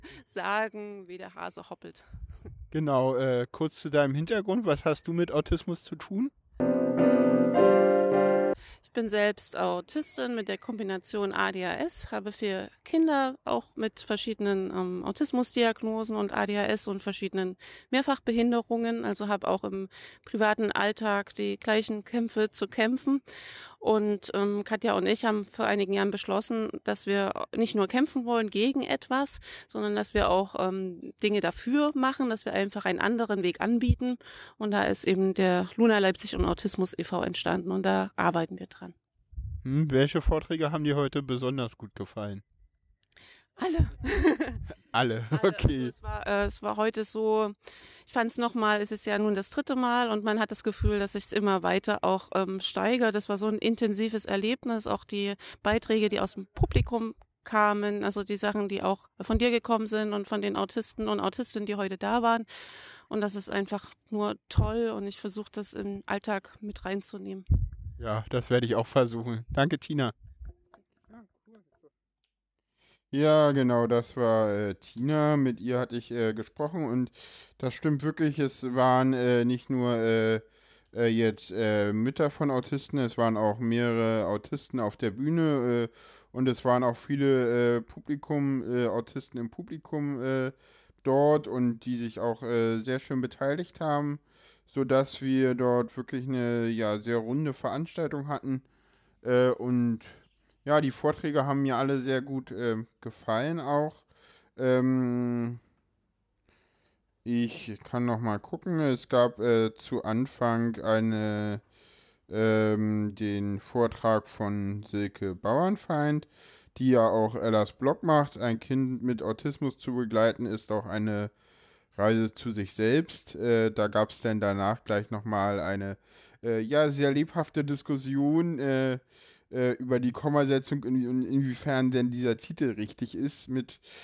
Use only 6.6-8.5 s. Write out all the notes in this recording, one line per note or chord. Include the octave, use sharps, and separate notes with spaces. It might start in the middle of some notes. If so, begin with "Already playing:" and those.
Already playing: C3 F3 B3 D4
C3 F3 B3 D4
G3 D4 F4 C5 F5
G3 D4 F4 C5 F5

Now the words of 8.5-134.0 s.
Ich bin selbst Autistin mit der Kombination ADHS, habe vier Kinder auch mit verschiedenen ähm, Autismusdiagnosen und ADHS und verschiedenen Mehrfachbehinderungen, also habe auch im privaten Alltag die gleichen Kämpfe zu kämpfen. Und ähm, Katja und ich haben vor einigen Jahren beschlossen, dass wir nicht nur kämpfen wollen gegen etwas, sondern dass wir auch ähm, Dinge dafür machen, dass wir einfach einen anderen Weg anbieten. Und da ist eben der Luna Leipzig und Autismus e.V. entstanden und da arbeiten wir dran. Hm, welche Vorträge haben dir heute besonders gut gefallen? Alle. Alle, okay. Also es, war, äh, es war heute so, ich fand es nochmal, es ist ja nun das dritte Mal und man hat das Gefühl, dass sich es immer weiter auch ähm, steigert. Das war so ein intensives Erlebnis, auch die Beiträge, die aus dem Publikum kamen, also die Sachen, die auch von dir gekommen sind und von den Autisten und Autistinnen, die heute da waren. Und das ist einfach nur toll und ich versuche das im Alltag mit reinzunehmen. Ja, das werde ich auch versuchen. Danke, Tina. Ja, genau, das war äh, Tina. Mit ihr hatte ich äh, gesprochen und das stimmt wirklich. Es waren äh, nicht nur äh, äh, jetzt äh, Mütter von Autisten, es waren auch mehrere Autisten auf der Bühne und es waren auch viele Publikum, Autisten im Publikum dort und die sich auch sehr schön beteiligt haben, so dass wir dort wirklich eine ja sehr runde Veranstaltung hatten und ja, die Vorträge haben mir alle sehr gut äh, gefallen auch. Ähm, ich kann noch mal gucken. Es gab äh, zu Anfang eine ähm, den Vortrag von Silke Bauernfeind, die ja auch Ellas Blog macht. Ein Kind mit Autismus zu begleiten ist auch eine Reise zu sich selbst. Äh, da gab es dann danach gleich noch mal eine äh, ja sehr lebhafte Diskussion. Äh, äh, über die Kommasetzung und in, inwiefern denn dieser Titel richtig ist mit